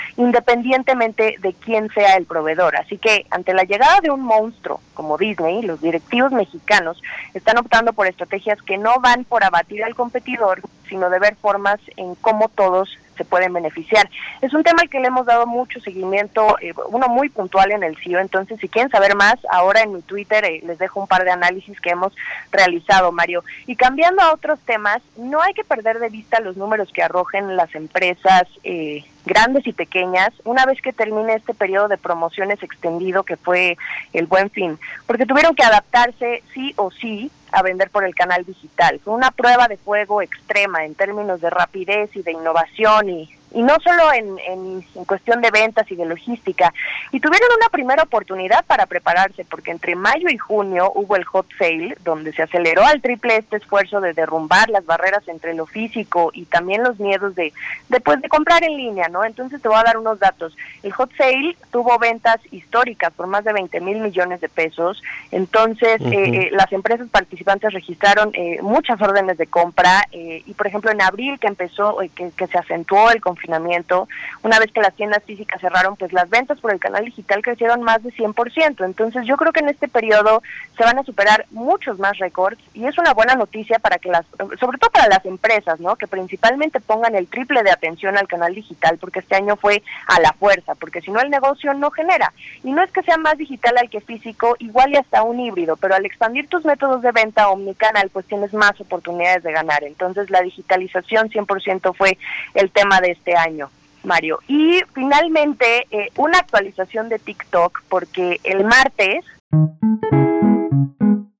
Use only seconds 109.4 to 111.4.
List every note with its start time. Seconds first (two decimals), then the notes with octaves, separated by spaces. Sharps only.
109.53 D#3
109.83 A3
110.03 A4
110.11 C#3 E4 G#4
110.42 G#3 B3
110.71 C#3
111.01 G#3 B3